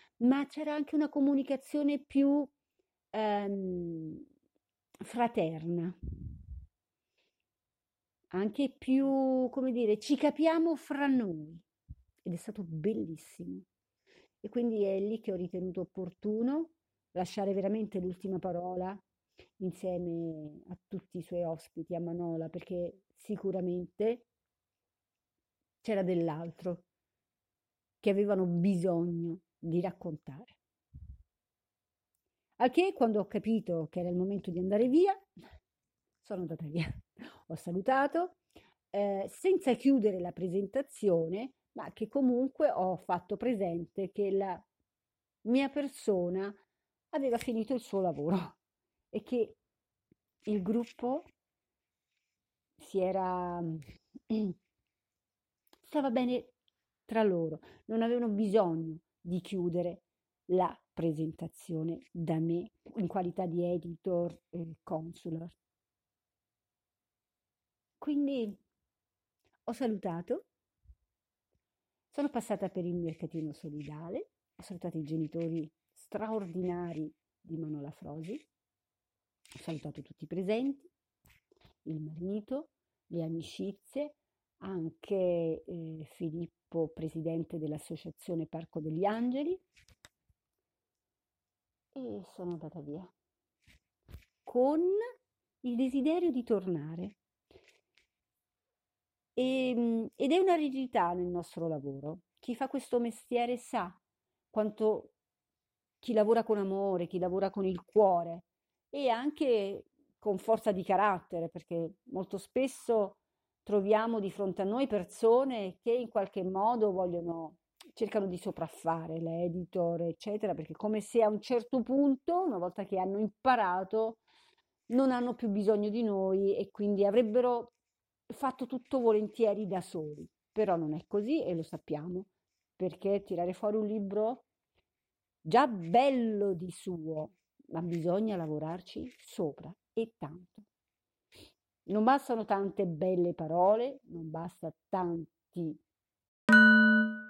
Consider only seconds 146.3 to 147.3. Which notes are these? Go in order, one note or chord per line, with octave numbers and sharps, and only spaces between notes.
A3 F#6